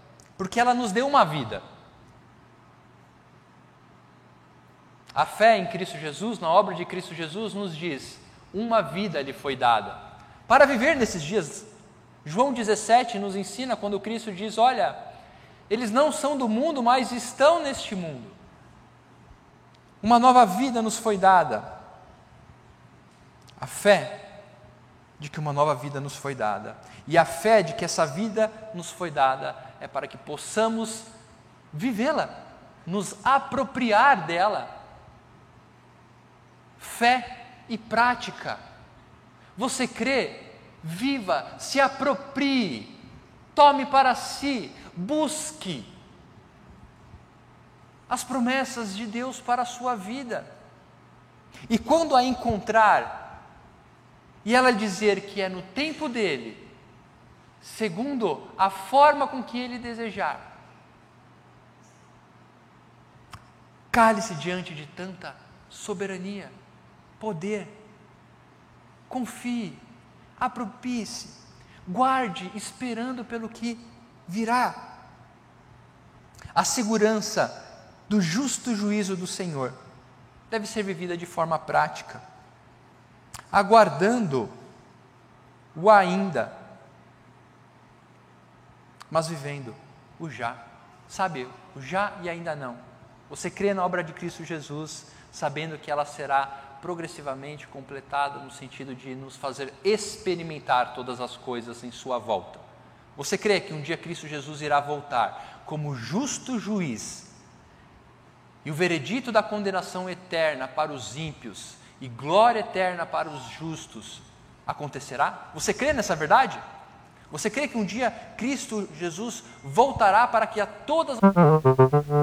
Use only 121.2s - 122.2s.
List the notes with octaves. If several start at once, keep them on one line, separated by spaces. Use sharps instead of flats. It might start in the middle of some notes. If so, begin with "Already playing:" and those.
G3
F3
D3
D#3
C3
C3
D3
D3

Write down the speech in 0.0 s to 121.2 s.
porque ela nos deu uma vida. A fé em Cristo Jesus, na obra de Cristo Jesus, nos diz: uma vida lhe foi dada. Para viver nesses dias, João 17 nos ensina quando Cristo diz: Olha, eles não são do mundo, mas estão neste mundo. Uma nova vida nos foi dada. A fé de que uma nova vida nos foi dada. E a fé de que essa vida nos foi dada é para que possamos vivê-la, nos apropriar dela. Fé e prática. Você crê? Viva, se aproprie, tome para si, busque as promessas de Deus para a sua vida. E quando a encontrar, e ela dizer que é no tempo dele, segundo a forma com que ele desejar. Cale-se diante de tanta soberania, poder. Confie, apropie-se, guarde esperando pelo que virá. A segurança do justo juízo do Senhor deve ser vivida de forma prática aguardando o ainda, mas vivendo o já. Sabe, o já e ainda não. Você crê na obra de Cristo Jesus, sabendo que ela será progressivamente completada no sentido de nos fazer experimentar todas as coisas em sua volta. Você crê que um dia Cristo Jesus irá voltar como justo juiz e o veredito da condenação eterna para os ímpios e glória eterna para os justos acontecerá? Você crê nessa verdade? Você crê que um dia Cristo Jesus voltará para que a todas